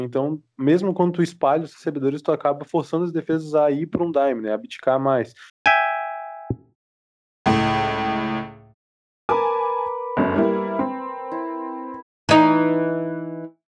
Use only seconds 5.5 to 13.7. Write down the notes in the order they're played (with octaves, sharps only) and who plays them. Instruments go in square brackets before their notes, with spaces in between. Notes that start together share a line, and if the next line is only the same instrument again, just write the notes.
[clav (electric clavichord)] E5 G5 G#5
[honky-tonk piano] C#2 A2
[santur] A#4 B4 [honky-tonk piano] G#5 A5 D6
[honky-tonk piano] G1 F#2
G3 A#3 E4
C4
[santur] E4
[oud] E3 D#4